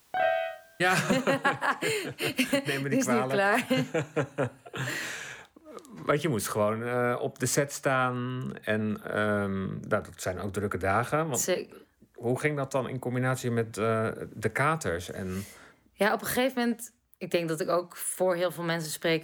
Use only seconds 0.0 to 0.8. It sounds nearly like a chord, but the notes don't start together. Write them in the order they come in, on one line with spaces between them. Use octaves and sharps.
F#5 G6 E5 D#5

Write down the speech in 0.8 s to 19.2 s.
Ja. Neem me Die kwalijk. klaar. Want je moest gewoon eh, op de set staan. En ehm, nou, dat zijn ook drukke dagen. Want Zeker. hoe ging dat dan in combinatie met eh, de katers? En, Ja, op een gegeven moment, ik denk dat ik ook voor heel veel mensen spreek,